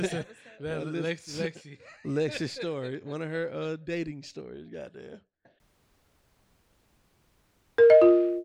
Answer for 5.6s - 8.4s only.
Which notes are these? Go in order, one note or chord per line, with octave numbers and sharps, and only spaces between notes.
A#4
D#5
F4